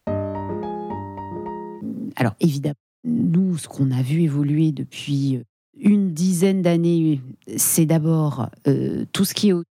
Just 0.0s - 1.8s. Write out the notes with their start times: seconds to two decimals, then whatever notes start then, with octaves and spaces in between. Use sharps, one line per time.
0.07 G2 D#5
0.35 A#5
0.49 F3 G#3
0.63 G#5
0.90 G2 A#5
1.17 A#5
1.31 F3 G#3
1.46 A#5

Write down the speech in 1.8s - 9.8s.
alors évidemment, nous, ce qu'on a vu évoluer depuis une dizaine d'années, c'est d'abord euh, tout ce qui est, on